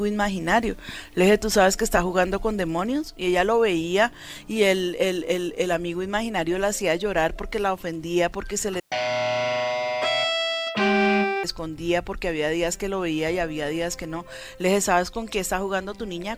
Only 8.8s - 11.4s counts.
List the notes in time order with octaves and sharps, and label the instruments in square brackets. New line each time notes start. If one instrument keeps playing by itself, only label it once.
[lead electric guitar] D#5 F#5
[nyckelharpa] E5
[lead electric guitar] G#3 [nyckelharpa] G4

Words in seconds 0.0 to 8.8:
imaginario, le dije, ¿tú sabes que está jugando con demonios? Y ella lo veía y el, el, el, amigo imaginario la hacía llorar porque la ofendía, porque se le